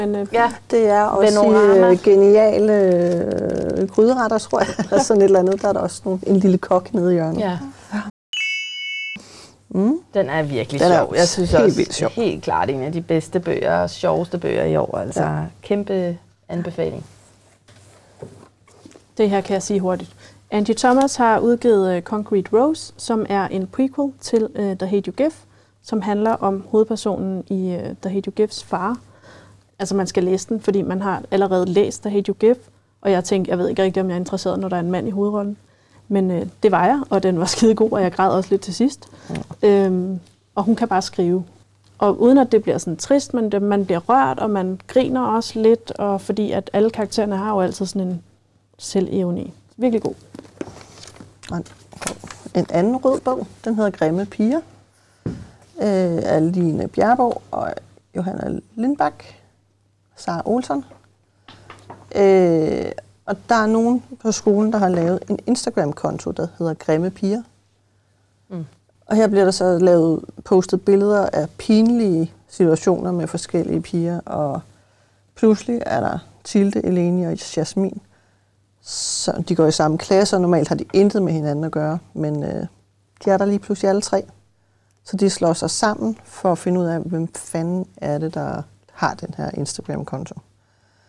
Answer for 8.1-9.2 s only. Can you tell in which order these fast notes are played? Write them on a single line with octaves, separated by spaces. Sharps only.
F#7 E7 C#7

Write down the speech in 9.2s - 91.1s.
Mm. Den er virkelig Den er sjov. Jeg synes helt også vildt sjov. helt klart en af de bedste bøger og sjoveste bøger i år. Altså ja. kæmpe anbefaling. det her kan jeg sige hurtigt. Angie Thomas har udgivet uh, Concrete Rose, som er en prequel til uh, The Hate You Give, som handler om hovedpersonen i uh, The Hate You Gives far. Altså man skal læse den, fordi man har allerede læst The Hate You Give, og jeg tænkte, jeg ved ikke rigtig, om jeg er interesseret, når der er en mand i hovedrollen. Men uh, det var jeg, og den var skide god, og jeg græd også lidt til sidst. Øhm, og hun kan bare skrive. Og uden at det bliver sådan trist, men det, man bliver rørt, og man griner også lidt, og fordi at alle karaktererne har jo altid sådan en selvironi. Virkelig god. Og en- En anden rød bog, den hedder Grimme Piger, øh, af Line Bjerborg og Johanna Lindbak, Sara Olsen. Øh, og der er nogen på skolen, der har lavet en Instagram-konto, der hedder Grimme Piger. Mm. Og her bliver der så lavet postet billeder af pinlige situationer med forskellige piger, og pludselig er der Tilde, Eleni og Jasmin. Så de går i samme klasse, og normalt har de intet med hinanden at gøre, men øh, de er der lige pludselig alle tre. Så de slår sig sammen for at finde ud af, hvem fanden er det, der har den her Instagram-konto.